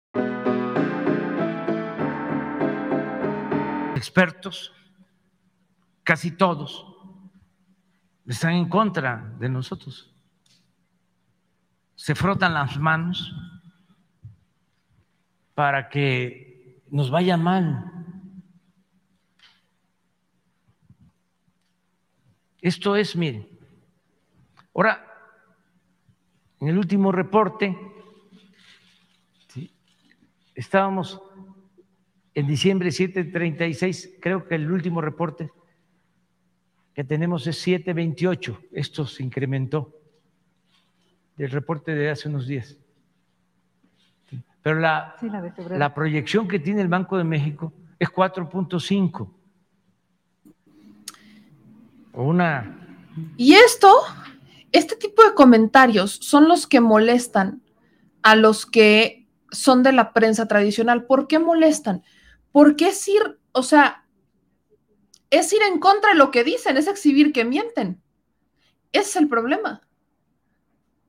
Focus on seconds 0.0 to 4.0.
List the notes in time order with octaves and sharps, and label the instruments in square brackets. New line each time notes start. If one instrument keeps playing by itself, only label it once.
[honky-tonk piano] B2 G#3 B3
B2 G#3 B3
D3 F3 G#3 C4
D3 F3 G#3 C4
E3 A3 E4
E3 A3 E4
E2 D3 A3 C4
E2 D3 A3 C4
D3 G#3 C4 E4
D3 G#3 C4 E4
E2 D3 G#3
E2 D3 G#3